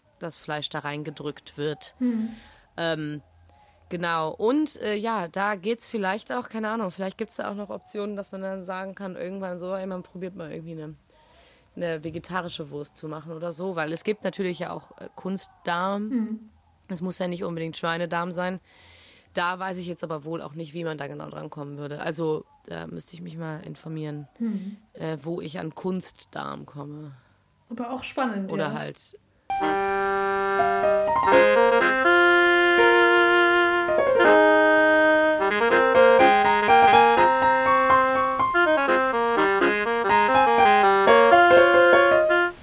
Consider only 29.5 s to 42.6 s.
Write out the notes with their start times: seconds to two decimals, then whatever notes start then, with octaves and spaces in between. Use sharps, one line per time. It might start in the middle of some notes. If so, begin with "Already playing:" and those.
Already playing: G5
29.62 D#3 G3
30.59 F5
30.83 D#5
31.07 A#5
31.16 C6
31.23 G3 A#5
31.32 C#3 F3 G#3 C5
31.56 A#3
31.72 A#3
31.81 F3 G#3 C4
32.05 F4
32.78 A#4
33.88 D#5
33.98 C#5
34.07 C5
34.15 A#4
34.19 F4
34.24 G#3 C4 D#4 G#4
35.40 G3
35.50 G#3
35.60 A#3
35.71 F3 G#3 C4 A#4
35.95 A#3 C5
36.19 C#3 F3 G#3 G5
36.44 G#3 A#5
36.62 G#3
36.68 A#3 G5
36.82 G#3 G5
36.93 A#3 G#5
37.17 F3 G#3 C4 A#5
37.42 A#5
37.66 C#6
37.90 C6
38.15 C#6
38.39 C6
38.54 F4
38.66 D#4
38.77 C#4
38.88 F3 G#3 C4
39.13 A#3
39.37 D#3 G3
39.61 C#3 F3 G#3
39.85 A#3
40.04 G3
40.09 G#3 A#5
40.28 C4
40.35 G#5
40.46 A#3
40.58 G5
40.65 G#3
40.83 G3
41.07 A#3 C#5
41.31 F4 F5
41.51 C5
41.57 C#5
41.74 C5
41.93 C#5
42.11 D#5
42.30 F4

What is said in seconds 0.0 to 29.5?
das Fleisch da reingedrückt wird. Mhm. Ähm, genau. Und äh, ja, da geht es vielleicht auch, keine Ahnung, vielleicht gibt es da auch noch Optionen, dass man dann sagen kann, irgendwann so, ey, man probiert mal irgendwie eine, eine vegetarische Wurst zu machen oder so, weil es gibt natürlich ja auch äh, Kunstdarm. Mhm. Es muss ja nicht unbedingt Schweinedarm sein. Da weiß ich jetzt aber wohl auch nicht, wie man da genau dran kommen würde. Also da müsste ich mich mal informieren, mhm. äh, wo ich an Kunstdarm komme. Aber auch spannend. Oder ja. halt